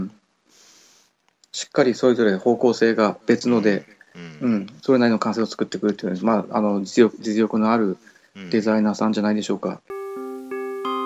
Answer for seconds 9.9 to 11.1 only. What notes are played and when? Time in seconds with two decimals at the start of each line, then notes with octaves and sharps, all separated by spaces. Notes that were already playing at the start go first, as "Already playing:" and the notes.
Already playing: G4
10.16 C4
10.51 G4
10.85 C4 C6 D#6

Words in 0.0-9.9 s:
ん。しっかりそれぞれ方向性が別ので、うん、それなりの完成を作ってくるっていう、まあ、あの実力実力のあるうん。デザイナーさんじゃないでしょうか。